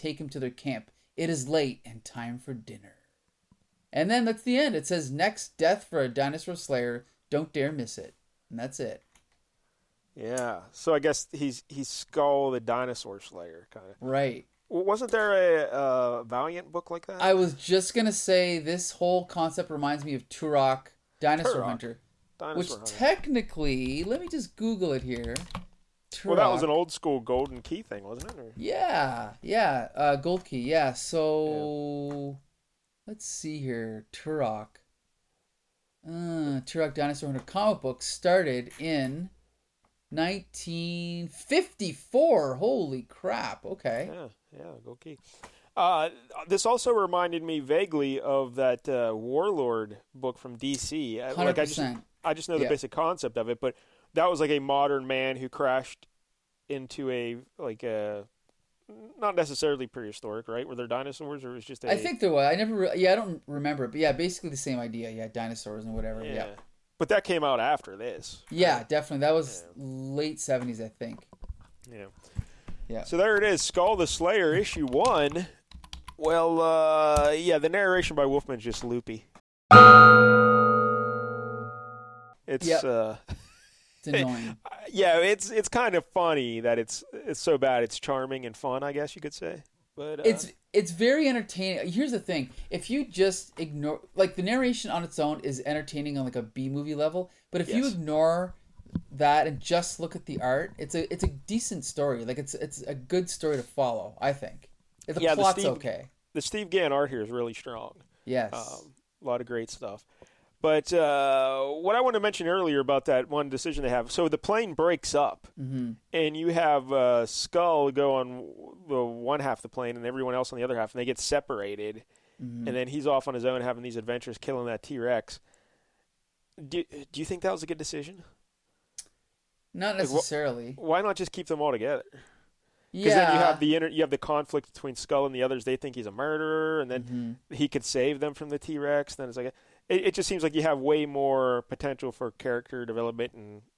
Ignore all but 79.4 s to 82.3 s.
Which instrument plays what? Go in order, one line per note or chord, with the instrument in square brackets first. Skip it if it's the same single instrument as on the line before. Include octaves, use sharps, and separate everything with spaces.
[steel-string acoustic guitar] A#2 A3 B4 [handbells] F#5 D#6 F6